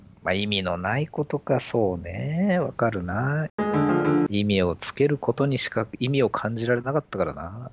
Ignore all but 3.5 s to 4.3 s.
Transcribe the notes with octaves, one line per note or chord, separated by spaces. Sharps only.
G#3
D3
F3
D3